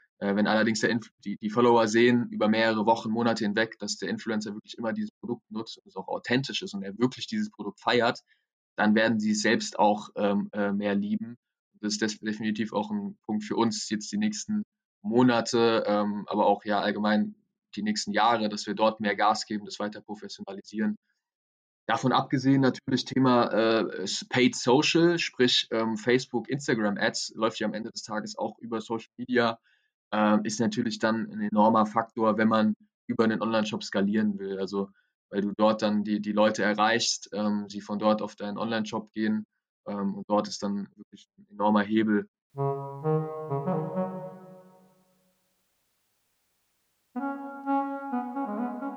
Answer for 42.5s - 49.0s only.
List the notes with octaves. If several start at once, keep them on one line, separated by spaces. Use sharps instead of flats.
C#3
D#3
C#3
F#3
D#3
F#3
B3
C#4
C#4
B3
C#4
G#3
B3
C#4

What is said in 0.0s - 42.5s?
Äh, wenn allerdings die, die Follower sehen über mehrere Wochen, Monate hinweg, dass der Influencer wirklich immer dieses Produkt nutzt und es auch authentisch ist und er wirklich dieses Produkt feiert, dann werden sie es selbst auch ähm, äh, mehr lieben das ist definitiv auch ein Punkt für uns jetzt die nächsten Monate, ähm, aber auch ja allgemein die nächsten Jahre, dass wir dort mehr Gas geben, das weiter professionalisieren. Davon abgesehen natürlich Thema äh, Paid Social, sprich ähm, Facebook, Instagram Ads läuft ja am Ende des Tages auch über Social Media, äh, ist natürlich dann ein enormer Faktor, wenn man über einen Online-Shop skalieren will. Also weil du dort dann die, die Leute erreichst, ähm, sie von dort auf deinen Online-Shop gehen ähm, und dort ist dann wirklich ein enormer Hebel,